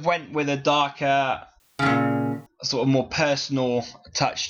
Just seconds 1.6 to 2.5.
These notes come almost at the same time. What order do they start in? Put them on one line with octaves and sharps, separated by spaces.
C#3 G2 A#2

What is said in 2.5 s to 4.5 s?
sort of more personal touch